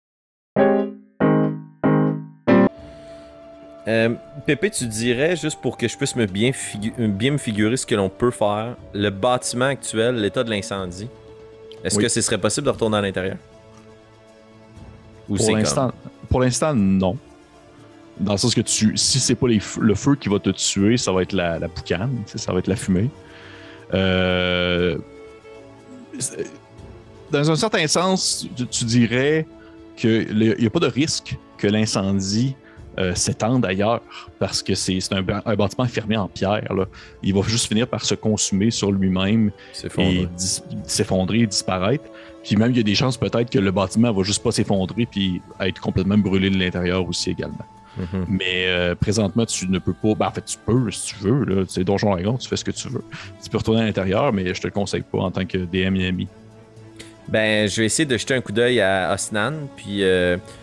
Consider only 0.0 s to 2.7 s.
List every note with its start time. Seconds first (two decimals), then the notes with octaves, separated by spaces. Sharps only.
0.56 G#3 C4 G4 C#5
1.20 D#3 G#3 C4
1.84 D#3 G#3 C4
2.47 A#2 G3 C4